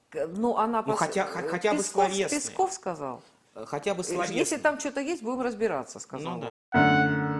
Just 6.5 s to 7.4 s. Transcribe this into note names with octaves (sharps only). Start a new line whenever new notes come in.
F#2 D3 A3 F#5